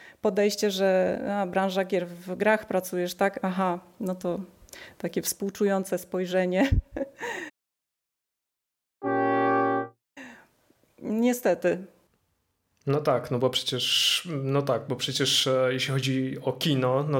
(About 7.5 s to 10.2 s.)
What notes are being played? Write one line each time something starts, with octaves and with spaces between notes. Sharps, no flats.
A#2 C#4 G4